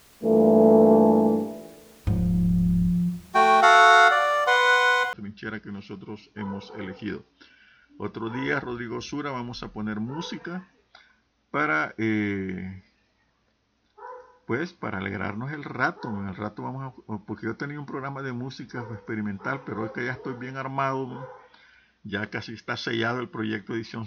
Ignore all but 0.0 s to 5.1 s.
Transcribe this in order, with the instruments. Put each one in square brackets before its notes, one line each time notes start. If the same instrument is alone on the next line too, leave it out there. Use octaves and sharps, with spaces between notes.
[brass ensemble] G2 A#2 E3 A3
[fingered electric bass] D#1 G#2 [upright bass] F3
[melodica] A3 F#4 G5
F#4 A4 F5 F#5
D5
B4 F#5 C6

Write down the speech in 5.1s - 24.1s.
trinchera que nosotros hemos elegido. Otro día, Rodrigo Sura, vamos a poner música para eh, pues para alegrarnos el rato, el rato vamos a, porque yo tenía un programa de música experimental, pero hoy que ya estoy bien armado, ya casi está sellado el proyecto Edición